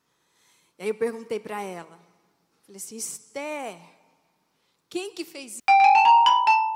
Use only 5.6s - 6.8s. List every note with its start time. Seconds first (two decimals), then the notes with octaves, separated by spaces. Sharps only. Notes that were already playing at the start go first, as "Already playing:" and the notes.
5.68 G5
5.80 G5
5.84 G#5
5.95 A5
6.05 A#5
6.26 B5
6.47 A5